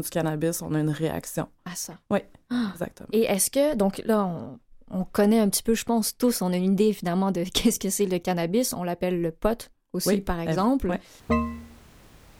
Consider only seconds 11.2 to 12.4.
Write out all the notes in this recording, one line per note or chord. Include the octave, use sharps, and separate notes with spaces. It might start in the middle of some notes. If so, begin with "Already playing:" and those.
D#2 A#3 D#5 C6 B6 E7